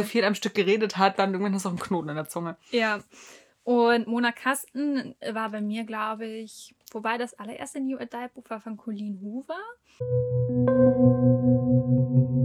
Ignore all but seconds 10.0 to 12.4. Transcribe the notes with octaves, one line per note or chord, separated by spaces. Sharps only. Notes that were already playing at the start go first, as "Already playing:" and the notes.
Already playing: B2 B4
B2
B2
B3
B3 C5
B3
B2
B2
B3
C3
C3
C3
C3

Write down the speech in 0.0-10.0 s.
so viel am Stück geredet hat, dann irgendwann hast du auch einen Knoten in der Zunge. Ja. Und Mona Kasten war bei mir, glaube ich, wobei das allererste New Adult Buch war von Colleen Hoover.